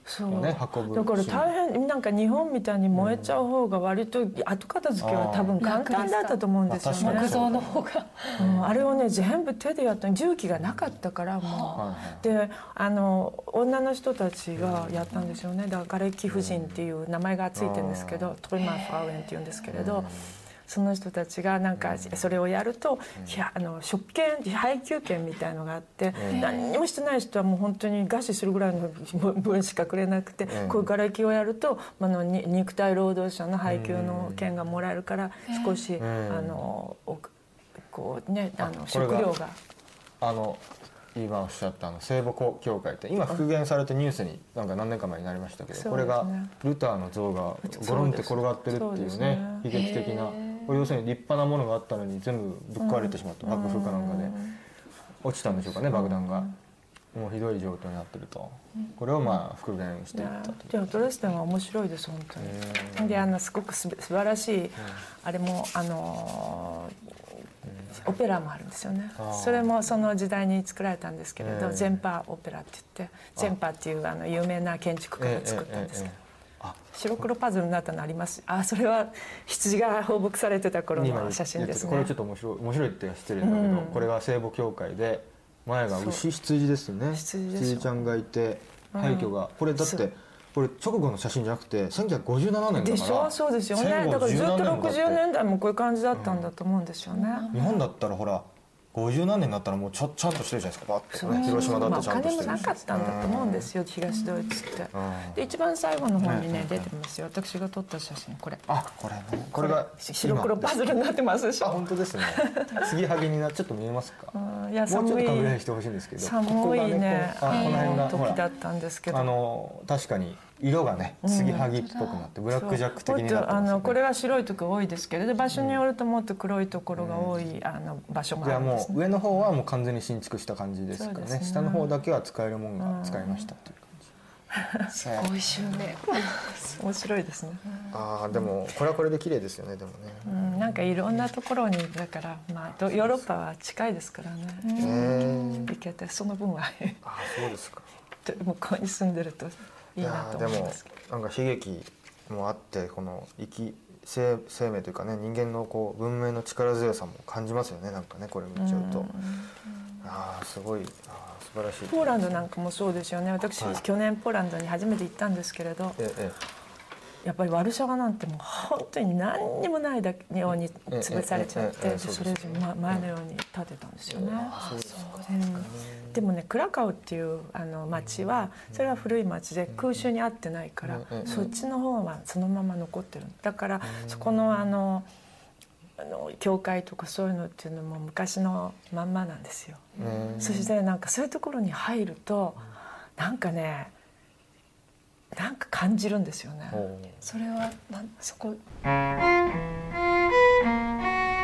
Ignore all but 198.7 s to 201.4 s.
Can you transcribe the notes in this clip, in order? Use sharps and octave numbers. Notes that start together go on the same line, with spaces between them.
C#3
F4
E3
F4
B4
A#3
F#4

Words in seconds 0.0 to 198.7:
をね運ぶだから大変なんか日本みたいに燃えちゃう方が割と後片付けは多分簡単だったと思うんですよね。木造の方が、うん、あれをね全部手でやった重機がなかったからもう、であの女の人たちがやったんですよね。だから瓦礫婦人っていう名前がついてるんですけどトリマー・ファウエンっていうんですけれど。その人たちがなんかそれをやると、いやあの食券配給券みたいのがあって、何にもしてない人はもう本当に餓死するぐらいの分しかくれなくて、こういう瓦礫をやるとあの肉体労働者の配給の券がもらえるから少し、あのこうねあの食料が。あの今おっしゃったあの聖母教会って今復元されてニュースになんか何年か前になりましたけど、これがルターの像がゴロンって転がってるっていうね悲劇的な。これ要するに立派なものがあったのに全部ぶっ壊れてしまった、爆風かなんかで。落ちたんでしょうかね爆弾が。もうひどい状態になってると、これをまあ復元していったとじゃあドレスデンは面白いです本当に。であのすごくす素晴らしい、あれもあのオペラもあるんですよね。それもその時代に作られたんですけれど、全パオペラって言って全パっていうあの有名な建築家が作ったんですけど。白黒パズルになったのあります。あそれは羊が放牧されてた頃の写真ですね。これちょっと面白い面白いって失礼だけど、うん、これが聖母教会で前が牛羊ですよね。羊ちゃんがいて廃墟が、これだって これ直後の写真じゃなくて1957年だから。でしょ？そうですよ。ねだからずっと60年代もこういう感じだったんだと思うんですよね、日本だったらほら 50何年になったらもうちょちゃんとしてるじゃないですか。バッて、ね、広島だってちゃんとしてる、まあ、お金もなかったんだと思うんですよ、東ドイツって、で一番最後の方にね、出てますよ。私が撮った写真これ。あこれね。これが白黒パズルになってますでしょ？本当ですね。継ぎはぎになちょっと見えますか？いや寒いもうちょっと拡大してほしいんですけど。寒いね。ねここがねこの辺が時だったんですけど。あの確かに色がね継ぎはぎっぽくなって、ブラックジャック的になってあのこれは白いところ多いですけれど場所によるともっと黒いところが多い、あの場所もあるんです、ね、もう上の方はもう完全に新築した感じですかね、ね、下の方だけは使えるものが使いましたっていう感じ、すごい執念面白いですね。ああでもこれはこれで綺麗ですよねでもね、うん、なんかいろんなところにだからまあヨーロッパは近いですからね。行けてその分は。あそうですか。向こうに住んでるといいなと思いますなんか悲劇もあってこの生き生生命というかね人間のこう文明の力強さも感じますよねなんかねこれ見ちゃうと。ああすごいあ素晴らしい。ポーランドなんかもそうですよね。私、はい、去年ポーランドに初めて行ったんですけれど、ええ、やっぱりワルシャワなんてもう本当に何にもないだけように潰されちゃってそれで前のように建てたんですよね。でもねクラカウっていうあの町はそれは古い町で空襲に合ってないからそっちの方はそのまま残ってるだからそこのあのあの教会とかそういうのっていうのも昔のまんまなんですよ。そしてなんかそういうところに入るとなんかねなんか感じるんですよね。それはなんそこ